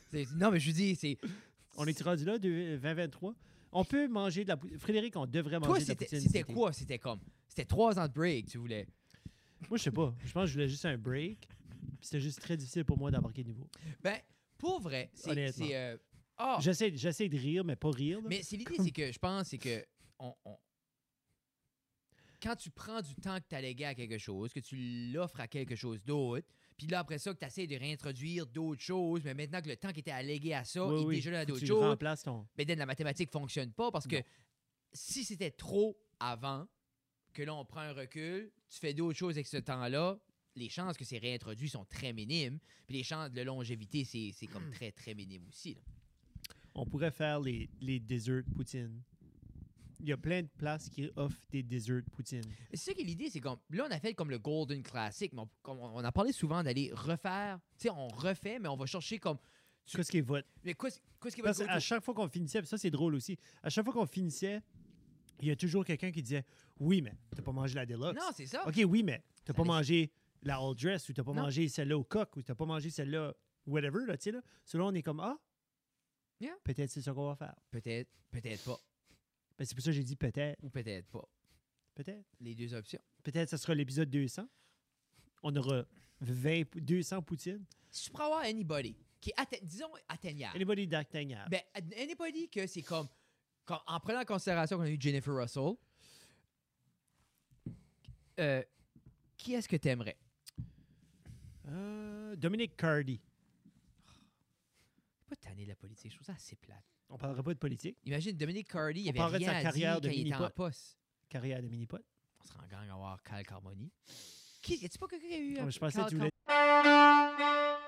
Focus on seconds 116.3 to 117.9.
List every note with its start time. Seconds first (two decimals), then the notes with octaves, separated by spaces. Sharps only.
116.49 D4
116.83 D4
117.38 D4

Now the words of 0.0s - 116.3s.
Non, mais je dis, c'est. On est rendu là, de 2023. On peut manger de la poutine. Frédéric, on devrait manger Toi, de la c'était poutine. quoi? C'était comme. C'était trois ans de break, tu voulais? Moi, je sais pas. Je pense que je voulais juste un break. C'était juste très difficile pour moi d'embarquer de nouveau. Ben, pour vrai, c'est. Euh, Ah! J'essaie, j'essaie de rire, mais pas rire. là. Mais c'est l'idée, c'est que je pense, c'est que. On, on- Quand tu prends du temps que tu as légué à quelque chose, que tu l'offres à quelque chose d'autre, puis là, après ça, que tu essaies de réintroduire d'autres choses, mais maintenant que le temps qui était allégué à ça Oui, il est oui. déjà là à d'autres tu choses, remplaces ton. then, la mathématique fonctionne pas parce que Non. si c'était trop avant, que là, on prend un recul, tu fais d'autres choses avec ce temps-là, les chances que c'est réintroduit sont très minimes. Puis les chances de longévité, c'est c'est comme très, très minime aussi. là. On pourrait faire les, les desserts poutine. Il y a plein de places qui offrent des desserts poutine. C'est ça qui est l'idée, c'est comme. Là, on a fait comme le Golden Classic, mais on, comme on a parlé souvent d'aller refaire. Tu sais, on refait, mais on va chercher comme. Tu- Qu'est-ce qui est votre? Mais quoi, qu'est-ce qui être qu'à chaque fois qu'on finissait, ça c'est drôle aussi, à chaque fois qu'on finissait, il y a toujours quelqu'un qui disait Oui, mais t'as pas mangé la Deluxe. Non, c'est ça. OK, oui, mais t'as pas mangé la All Dress ou t'as pas Non. mangé celle-là au coq ou t'as pas mangé celle-là, whatever, là, tu sais, là. Selon, on est comme Ah, Yeah. peut-être c'est ça qu'on va faire. Peut-être, peut-être pas. Ben, c'est pour ça que j'ai dit peut-être, Ou peut-être pas. peut-être. Les deux options. Peut-être ça sera l'épisode 200. On aura 20, pou- 200 poutines. Si tu pourrais avoir anybody qui est, atte- disons, atteignable. Anybody d'atteignable. Ben, anybody que c'est comme, comme- En prenant en considération qu'on a eu Jennifer Russell, euh, qui est-ce que t'aimerais? Euh, Dominic Cardi. Pas tanné la politique, je trouve ça assez plate. On parlera pas de politique. Imagine Dominique Cardi, il avait parlerait de sa à carrière dire de quand il était en mini-pot. poste. Carrière de mini-pot. On serait en gang à voir Cal Carmoni. Qui, y a-tu pas quelqu'un qui a eu euh, je pensais Cal que tu voulais